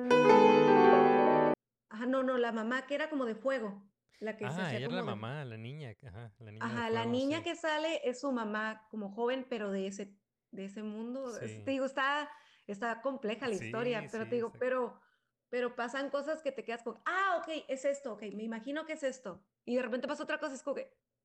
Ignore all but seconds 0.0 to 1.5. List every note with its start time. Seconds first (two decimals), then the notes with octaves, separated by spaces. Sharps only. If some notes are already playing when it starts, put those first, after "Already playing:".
Already playing: B3
0.10 D#3 B4
0.25 G#4
0.29 G#3 A4
0.49 D#3
0.67 B3 G4
0.76 F#4
0.84 G4
0.87 D#3
0.93 C#5
1.06 G#3
1.18 D5
1.25 D#3 D#5
1.33 D5